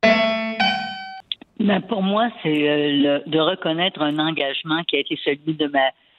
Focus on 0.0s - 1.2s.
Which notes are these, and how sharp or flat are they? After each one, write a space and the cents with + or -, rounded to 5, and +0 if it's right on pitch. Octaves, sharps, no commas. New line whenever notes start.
A3 +20
G5 -45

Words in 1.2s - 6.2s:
Ben pour moi, c'est euh, de reconnaître un engagement qui a été celui de ma